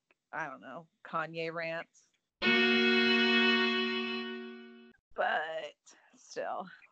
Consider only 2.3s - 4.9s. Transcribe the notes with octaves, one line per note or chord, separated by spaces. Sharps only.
A#3 F#4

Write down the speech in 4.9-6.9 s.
but still.